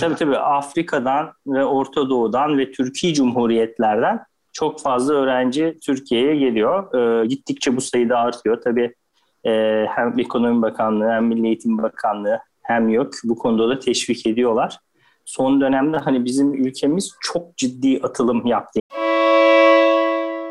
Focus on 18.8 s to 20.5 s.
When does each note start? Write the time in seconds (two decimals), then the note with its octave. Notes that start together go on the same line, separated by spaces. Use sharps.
18.95 E4 C#5